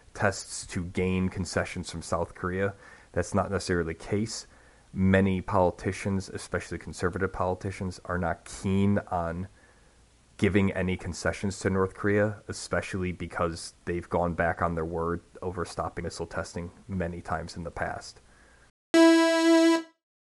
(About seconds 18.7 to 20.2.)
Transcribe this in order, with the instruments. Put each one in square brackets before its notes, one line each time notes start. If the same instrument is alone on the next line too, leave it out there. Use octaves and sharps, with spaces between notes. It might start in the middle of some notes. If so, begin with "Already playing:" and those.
[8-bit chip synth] E4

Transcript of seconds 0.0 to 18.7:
tests to gain concessions from South Korea, that's not necessarily the case many politicians, especially conservative politicians, are not keen on giving any concessions to North Korea, especially because they've gone back on their word over stopping missile testing many times in the past.